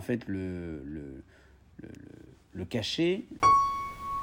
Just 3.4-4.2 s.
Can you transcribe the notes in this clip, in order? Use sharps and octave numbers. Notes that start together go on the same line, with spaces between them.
C#6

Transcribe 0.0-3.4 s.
fait le, le, le, cacher